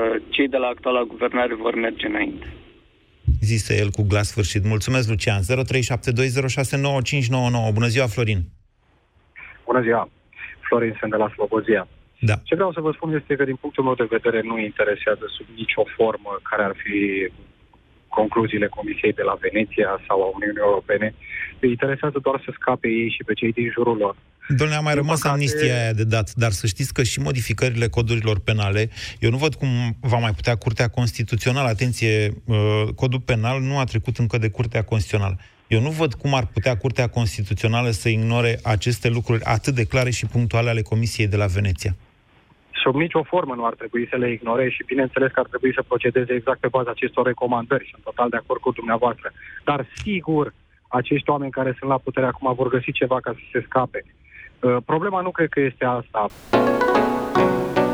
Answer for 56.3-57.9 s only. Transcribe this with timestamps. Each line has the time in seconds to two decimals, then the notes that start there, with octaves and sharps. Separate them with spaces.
56.53 B2 A3 C#4 F4
56.67 C#5
56.81 B4
56.88 F#4
56.95 B2 A3 C#4 G#4
57.35 C#2 B2 F#3 F#4
57.76 B2 F#3 D4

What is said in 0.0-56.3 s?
cei de la actuala guvernare vor merge înainte. Zise el cu glas sfârșit. Mulțumesc, Lucian. 0372069599. Bună ziua, Florin. Bună ziua. Florin sunt de la Slobozia. Da. Ce vreau să vă spun este că, din punctul meu de vedere, nu interesează sub nicio formă care ar fi concluziile Comisiei de la Veneția sau a Uniunii Europene. Îi interesează doar să scape ei și pe cei din jurul lor. Domnule, a mai Din rămas păcate... amnistia aia de dat, dar să știți că și modificările codurilor penale, eu nu văd cum va mai putea Curtea Constituțională, atenție, uh, codul penal nu a trecut încă de Curtea Constituțională. Eu nu văd cum ar putea Curtea Constituțională să ignore aceste lucruri atât de clare și punctuale ale Comisiei de la Veneția sub nicio formă nu ar trebui să le ignore și bineînțeles că ar trebui să procedeze exact pe baza acestor recomandări și sunt total de acord cu dumneavoastră. Dar sigur, acești oameni care sunt la putere acum vor găsi ceva ca să se scape. Uh, problema nu cred că este asta.